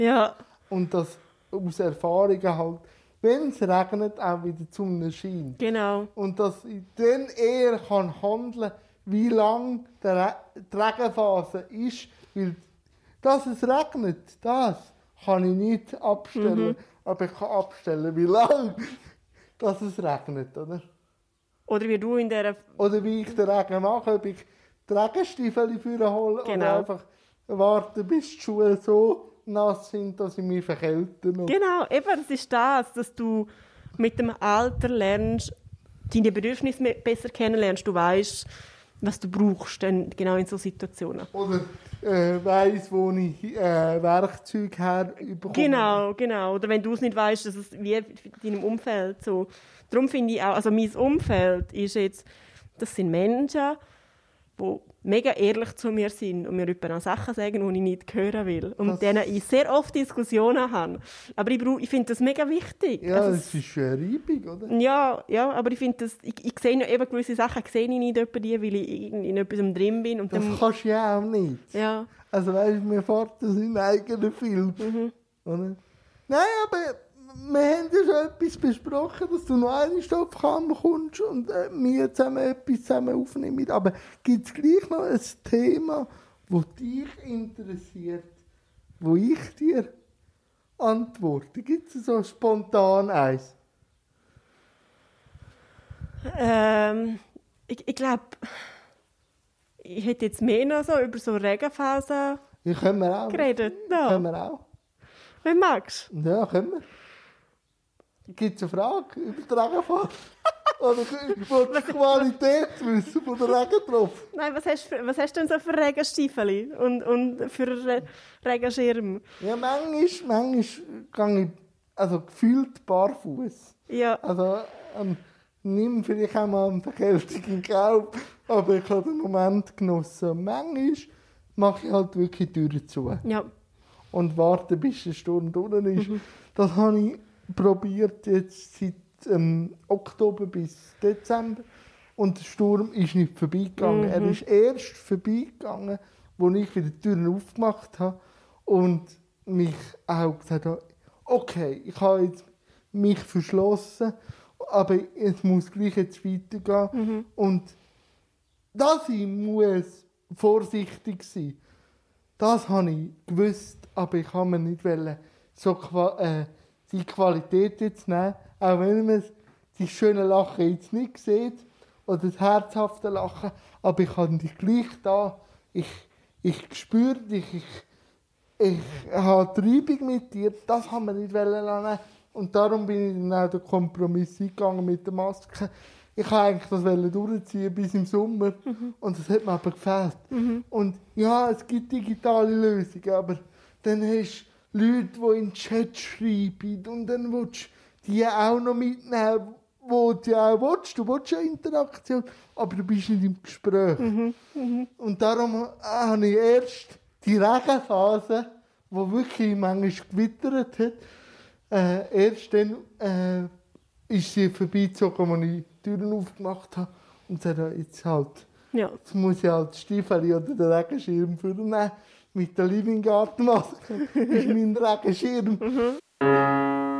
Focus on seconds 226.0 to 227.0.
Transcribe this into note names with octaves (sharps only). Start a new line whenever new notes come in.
C#3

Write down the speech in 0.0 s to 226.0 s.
Ja, Und dass aus Erfahrungen halt, wenn es regnet, auch wieder die Sonne scheint. genau. Und dass ich dann eher kann handeln kann, wie lang der die Regenphase ist. Weil, dass es regnet, das kann ich nicht abstellen. Aber ich kann abstellen, wie lang dass es regnet. Oder, Oder wie du in dieser oder wie ich den Regen mache, ob ich die Regenstiefel für hole Genau. oder einfach warten, bis die Schuhe so nass sind, dass ich mich verkälte. Genau, eben, das ist das, dass du mit dem Alter lernst, deine Bedürfnisse besser kennenlernst. Du weißt, was du brauchst, dann genau in so Situationen. Oder äh, weiss, wo ich äh, Werkzeug herbekomme. Genau, genau. Oder wenn du es nicht weißt, dass es wie in deinem Umfeld so. Darum finde ich auch, also mein Umfeld ist jetzt, das sind Menschen, die mega ehrlich zu mir sind und mir auch Sachen sagen, die ich nicht hören will. Und mit denen ich sehr oft Diskussionen habe. Aber ich, ich finde das mega wichtig. Ja, Also das ist schon eine Reibung, oder? Ja, ja, aber ich finde das, ich, ich sehe ja eben gewisse Sachen, sehe ich nicht etwa die, weil ich in, in etwas drin bin und Das dann, kannst du ja auch nicht. ja, Also weißt du, mir fährt das in eigenen Film. Mhm. Oder? Nein, aber wir haben ja schon etwas besprochen, dass du noch eine Stoffkammer kommst und äh, wir zusammen etwas zusammen aufnehmen. Aber gibt es gleich noch ein Thema, das dich interessiert, wo ich dir antworte? Gibt es so spontan eins? ähm, ich, ich glaube, ich hätte jetzt mehr noch so über so Regenphasen Ja, können wir auch. geredet. Ja. Können wir auch. Wie magst Ja, können wir. Gibt es eine Frage über die Regenfahrt? Oder du die Qualität wissen von der Regentropfen? Nein, was hast, was hast du denn so für Regenstiefel und, und für Re Regenschirm? Ja, manchmal, manchmal gehe ich also gefühlt barfuß. Ja, Also ähm, nimm vielleicht auch mal eine Verkältung in Kauf, aber ich habe den Moment genossen. Manchmal mache ich halt wirklich die Türen zu ja, und warte, bis der Sturm durch ist. Das habe ich probiert jetzt seit ähm, Oktober bis Dezember und der Sturm ist nicht vorbeigegangen. Er ist erst vorbeigegangen, als ich wieder die Türen aufgemacht habe und mich auch gesagt habe, okay, ich habe jetzt mich verschlossen, aber es muss gleich jetzt weitergehen. Und dass ich muss vorsichtig sein das habe ich gewusst, aber ich habe mir nicht wollen, so äh, die Qualität jetzt nehmen, auch wenn man die schöne Lachen jetzt nicht sieht oder das herzhafte Lachen, aber ich habe dich gleich da. Ich, ich spüre dich, ich, ich habe die Reibung mit dir, das haben wir nicht wollen lassen. Und darum bin ich dann auch den Kompromiss eingegangen mit der Maske. Ich wollte eigentlich das durchziehen bis im Sommer und das hat mir aber gefällt. Und ja, es gibt digitale Lösungen, aber dann hast du Leute, die in den Chat schreiben und dann willst du die auch noch mitnehmen, wo du auch willst. Du willst ja Interaktion, aber du bist nicht im Gespräch. Und darum habe ich erst die Regenphase, die wirklich manchmal gewittert hat, äh, erst dann äh, ist sie vorbeigezogen, als ich die Türen aufgemacht habe. Und hat jetzt halt, Ja. jetzt muss ich halt die Stiefel oder den Regenschirm vornehmen. Mit der Living Garden Maske ist mein Regenschirm.